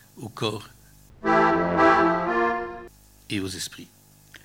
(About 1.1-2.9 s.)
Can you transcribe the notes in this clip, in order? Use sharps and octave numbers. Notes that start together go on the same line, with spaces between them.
E3 A3 E4 G4
F2
E3 A3 E4 G4
F3
A#3 F4